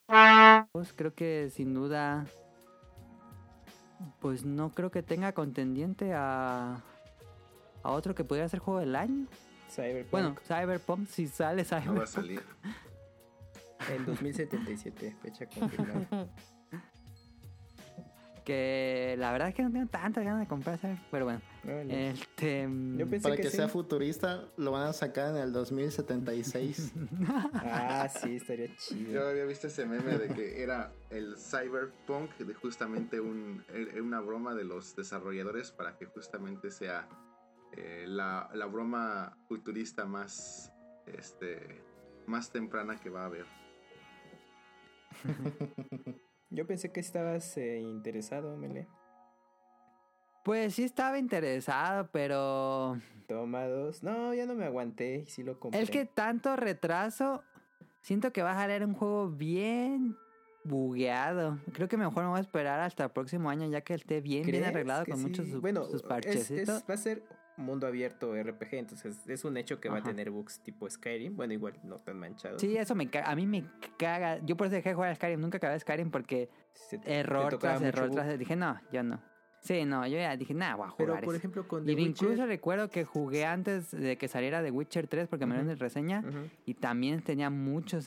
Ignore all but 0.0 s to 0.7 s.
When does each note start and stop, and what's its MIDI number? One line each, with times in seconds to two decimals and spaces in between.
0.12 0.55 57